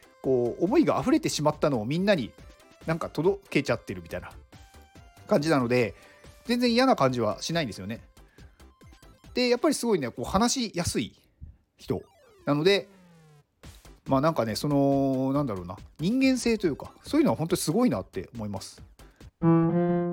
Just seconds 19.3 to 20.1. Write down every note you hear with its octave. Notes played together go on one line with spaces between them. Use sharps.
E3
F3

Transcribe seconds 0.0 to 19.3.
こう思いが溢れてしまったのをみんなになんか届けちゃってるみたいな感じなので全然嫌な感じはしないんですよね。でやっぱりすごいねこう話しやすい人なのでまあなんかねそのなんだろうな人間性というかそういうのは本当にすごいなって思います。